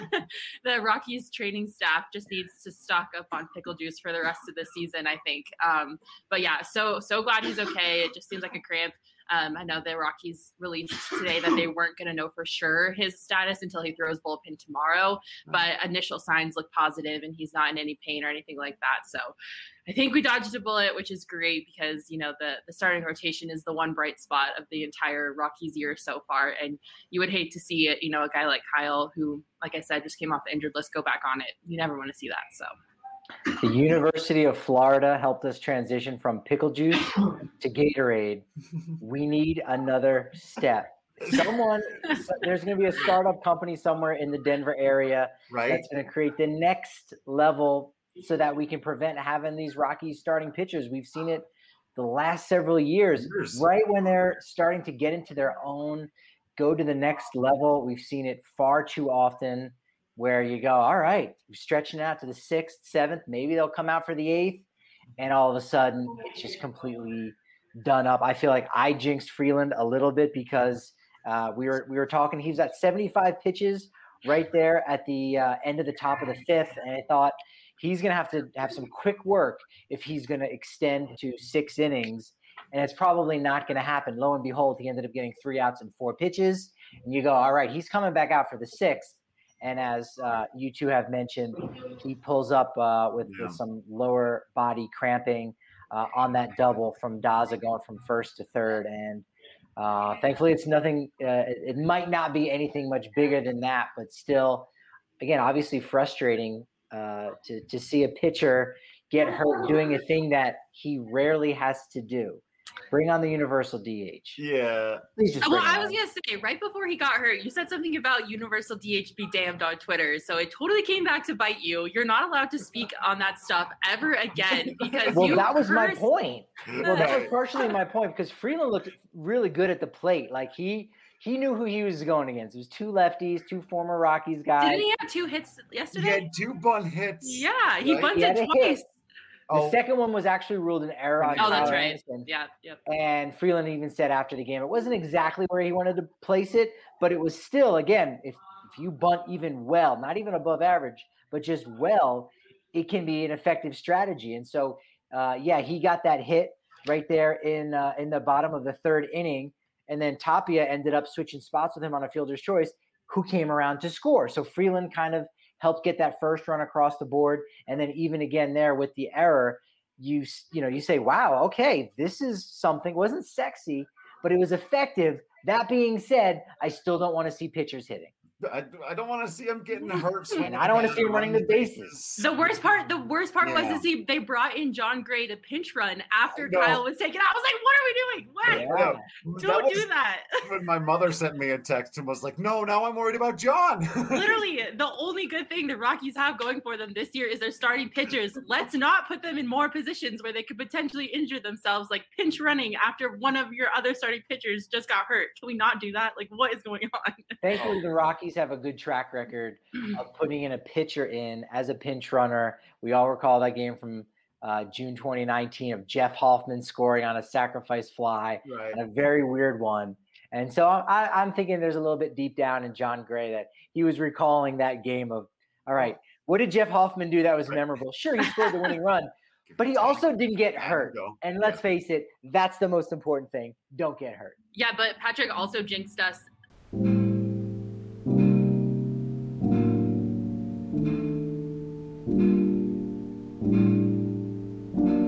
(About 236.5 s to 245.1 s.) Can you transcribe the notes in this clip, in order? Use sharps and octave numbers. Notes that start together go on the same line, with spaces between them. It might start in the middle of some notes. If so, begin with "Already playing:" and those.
A2 G3 C4
C3 G3 A#3 D#4
A2 F#3 A#3 D4
D#3 A3 D4
A#2 G3 D4
A2 G3 D4
F#3 A#3 D4